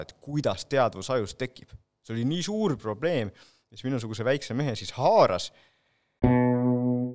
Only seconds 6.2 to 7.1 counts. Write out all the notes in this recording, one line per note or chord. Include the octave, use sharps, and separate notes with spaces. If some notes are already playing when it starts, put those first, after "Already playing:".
B2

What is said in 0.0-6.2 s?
et kuidas teadvus ajus tekib. see oli nii suur probleem, mis minusuguse väikse mehe siis haaras